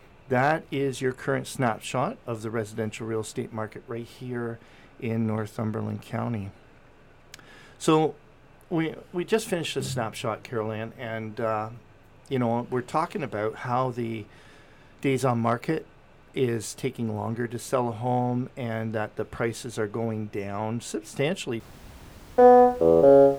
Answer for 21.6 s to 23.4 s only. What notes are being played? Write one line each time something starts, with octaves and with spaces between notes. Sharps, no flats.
B3
E2
C#3